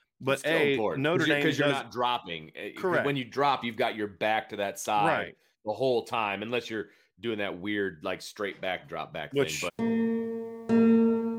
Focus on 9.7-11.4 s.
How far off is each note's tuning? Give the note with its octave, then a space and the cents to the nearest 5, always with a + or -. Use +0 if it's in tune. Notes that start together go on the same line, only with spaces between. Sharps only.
A#3 -40
A#3 -40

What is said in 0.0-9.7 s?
but It's still a important. Notre Dame you're not dropping. Correct. When you drop, you've got your back to that side right, the whole time, unless you're doing that weird like straight back drop back which thing.